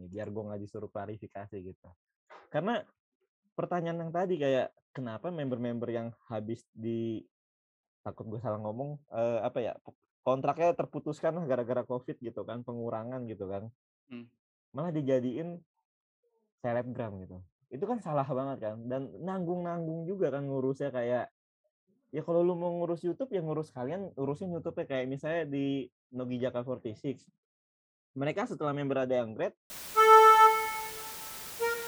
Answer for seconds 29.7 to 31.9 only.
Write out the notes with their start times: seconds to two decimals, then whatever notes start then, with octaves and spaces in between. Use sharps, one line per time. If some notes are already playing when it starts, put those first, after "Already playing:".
29.97 A4
31.61 A#4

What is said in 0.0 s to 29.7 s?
nih biar gue nggak disuruh klarifikasi gitu. Karena pertanyaan yang tadi kayak kenapa member-member yang habis di takut gue salah ngomong eh, apa ya kontraknya terputuskan lah gara-gara covid gitu kan pengurangan gitu kan. Hmm. malah dijadiin selebgram gitu. Itu kan salah banget kan dan nanggung nanggung juga kan ngurusnya kayak ya kalau lu mau ngurus YouTube ya ngurus kalian urusin YouTube ya kayak misalnya di Nogi Jaka 46 mereka setelah member ada yang grade